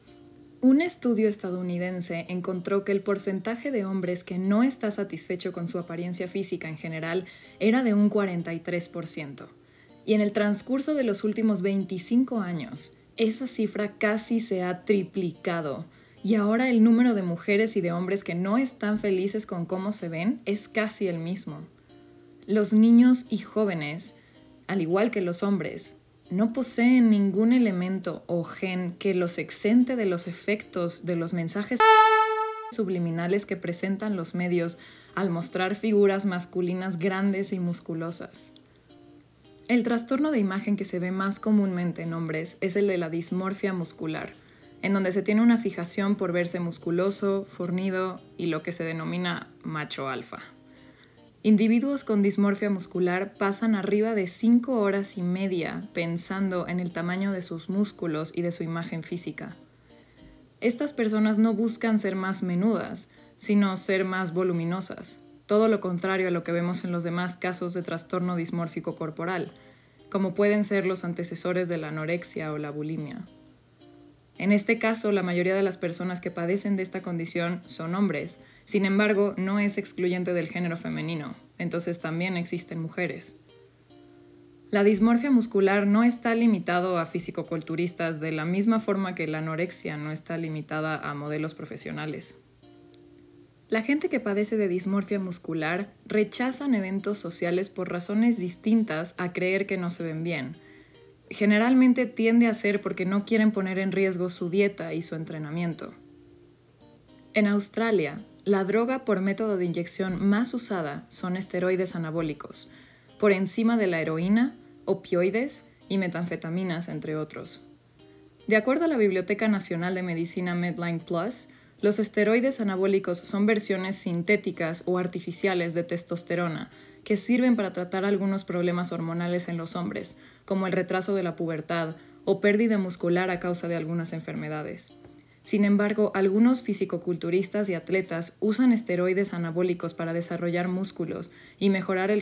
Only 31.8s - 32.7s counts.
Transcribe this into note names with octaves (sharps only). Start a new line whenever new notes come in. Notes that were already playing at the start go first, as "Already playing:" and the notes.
Already playing: A4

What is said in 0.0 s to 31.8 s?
Un estudio estadounidense encontró que el porcentaje de hombres que no está satisfecho con su apariencia física en general era de un 43%. Y en el transcurso de los últimos 25 años, esa cifra casi se ha triplicado y ahora el número de mujeres y de hombres que no están felices con cómo se ven es casi el mismo. Los niños y jóvenes, al igual que los hombres, no poseen ningún elemento o gen que los exente de los efectos de los mensajes